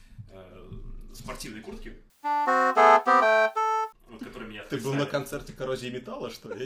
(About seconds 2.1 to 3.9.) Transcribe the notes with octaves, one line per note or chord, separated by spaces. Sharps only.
D4
C4 F#4
A3 B3 G#4 A4
B3 C4 G4
A3 G5
A4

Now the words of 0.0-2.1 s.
э, спортивной куртки,